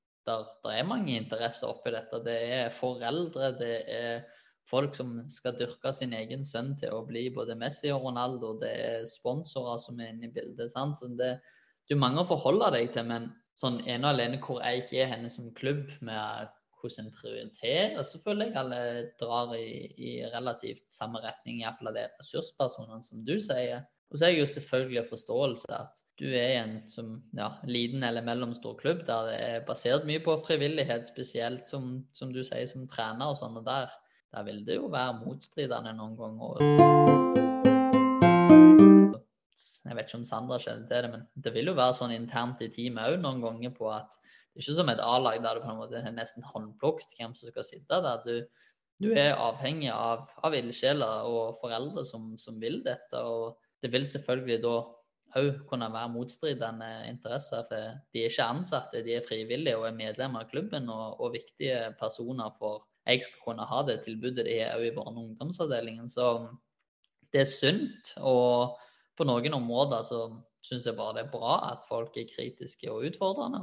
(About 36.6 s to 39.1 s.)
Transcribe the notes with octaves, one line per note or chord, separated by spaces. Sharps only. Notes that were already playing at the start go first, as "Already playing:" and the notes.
Already playing: D3
F4
C4
C4
C4
C4
F3
D#4
G3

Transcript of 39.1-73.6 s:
og Jeg vet ikke om Sandra kjenner til det, men det vil jo være sånn internt i teamet òg noen ganger på at ikke som et A-lag der du på en måte er nesten håndplukket hvem som skal sitte der. Du, du er avhengig av, av ildsjeler og foreldre som, som, vil dette. og Det vil selvfølgelig da òg kunne være motstridende interesser. for De er ikke ansatte, de er frivillige og er medlemmer av klubben og, og viktige personer for jeg skal kunne ha det tilbudet de har òg i barne- og ungdomsavdelingen. Så det er sunt. Og på noen områder så syns jeg bare det er bra at folk er kritiske og utfordrende.